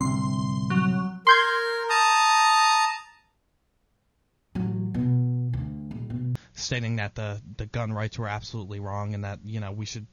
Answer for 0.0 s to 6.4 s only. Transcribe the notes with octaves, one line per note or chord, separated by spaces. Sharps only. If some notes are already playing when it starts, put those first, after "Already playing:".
D1 C2 C4 C6
F#3
A#4 C6 G6 G#6
A5 A#5 D#6
A1 F#3
B2
D2
D#1
B2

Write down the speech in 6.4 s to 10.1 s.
stating that the the gun rights were absolutely wrong and that you know we should